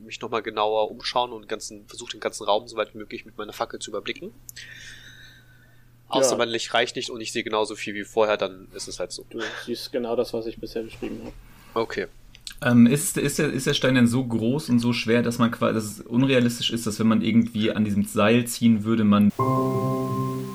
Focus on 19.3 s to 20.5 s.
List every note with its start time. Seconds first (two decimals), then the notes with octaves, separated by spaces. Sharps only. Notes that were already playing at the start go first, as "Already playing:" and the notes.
19.39 C3 C6
19.57 G3
19.74 C3
19.92 G3
20.09 C3
20.28 G3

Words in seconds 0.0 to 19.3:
mich nochmal genauer umschauen und den ganzen, versuche den ganzen Raum so weit wie möglich mit meiner Fackel zu überblicken. Außer Ja. mein Licht reicht nicht und ich sehe genauso viel wie vorher, dann ist es halt so. Du siehst genau das, was ich bisher beschrieben habe. Okay. Ähm, ist, ist, der, ist der Stein denn so groß und so schwer, dass man quasi, dass es unrealistisch ist, dass wenn man irgendwie an diesem Seil ziehen würde, man